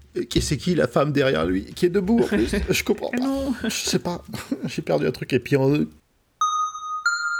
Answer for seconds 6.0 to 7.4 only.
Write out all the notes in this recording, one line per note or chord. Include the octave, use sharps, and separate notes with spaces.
D#6
F6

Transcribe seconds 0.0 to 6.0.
c'est qui la femme derrière lui, qui est debout en plus, je comprends pas, non je sais pas, j'ai perdu un truc et puis en-